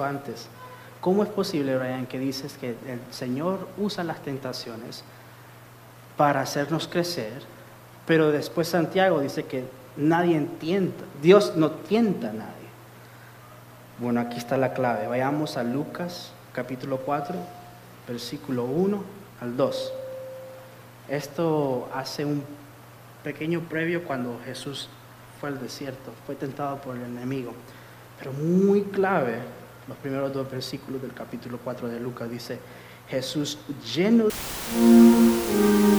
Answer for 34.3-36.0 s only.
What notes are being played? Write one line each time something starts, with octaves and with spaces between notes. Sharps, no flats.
F3 A#3 F4
G#3 D#4 G4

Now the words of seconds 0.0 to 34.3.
antes, ¿cómo es posible, Brian, que dices que el Señor usa las tentaciones para hacernos crecer? Pero después Santiago dice que nadie entienda, Dios no tienta a nadie. Bueno, aquí está la clave. Vayamos a Lucas capítulo 4, versículo 1 al 2. Esto hace un pequeño previo cuando Jesús fue al desierto, fue tentado por el enemigo. Pero muy clave, los primeros dos versículos del capítulo 4 de Lucas dice, Jesús lleno